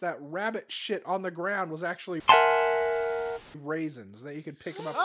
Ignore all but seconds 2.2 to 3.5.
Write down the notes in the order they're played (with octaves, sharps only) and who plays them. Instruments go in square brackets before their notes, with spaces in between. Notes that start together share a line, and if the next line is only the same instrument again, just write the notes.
[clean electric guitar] A#4 E5 F#5 G#5 A5 C6